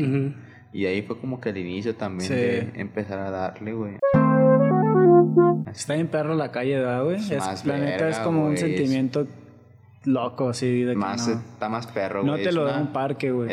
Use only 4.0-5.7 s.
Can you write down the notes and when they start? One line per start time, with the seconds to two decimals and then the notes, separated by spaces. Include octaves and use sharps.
4.02 C#5
4.14 D#3 A3 C4 C5
4.59 C#5
4.71 F#4
4.82 A4
4.95 F#4
5.06 F4
5.36 F4